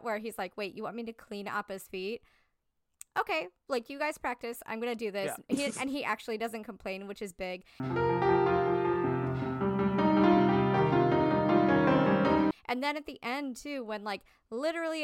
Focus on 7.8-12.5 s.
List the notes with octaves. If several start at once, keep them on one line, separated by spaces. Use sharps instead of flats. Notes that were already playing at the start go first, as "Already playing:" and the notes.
Already playing: C3
F3
A#4
F3
G4
F3
F3 F4
F3
F3
C3
C3
C3
G3
G3
G3 D#4
G3
F4
C3
G4
C3
D#3 G4
C3 F4
C3 D#4
G3 D#4
G3 F4
D#3 C#4
D#3 C4
G3 C#4
G3 D#4